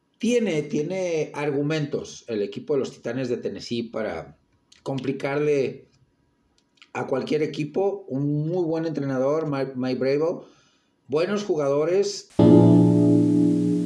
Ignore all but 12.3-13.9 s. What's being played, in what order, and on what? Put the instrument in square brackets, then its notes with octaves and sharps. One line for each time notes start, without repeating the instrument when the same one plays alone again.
[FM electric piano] A#2 F3 B3 D4 E4 G#4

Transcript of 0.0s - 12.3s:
tiene, tiene argumentos, el equipo de los Titanes de Tennessee, para complicarle a cualquier equipo, un muy buen entrenador, Mike, Bravo, buenos jugadores,